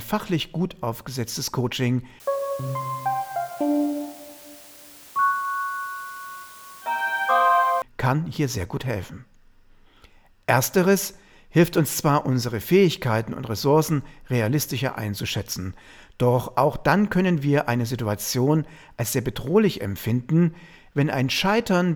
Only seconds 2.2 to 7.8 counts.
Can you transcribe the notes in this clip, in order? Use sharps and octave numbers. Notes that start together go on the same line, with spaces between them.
C#5
C3
C6
G5
F5
D4
C#6 F#6
E5 G5 A#5
C5 F5 D6 D#6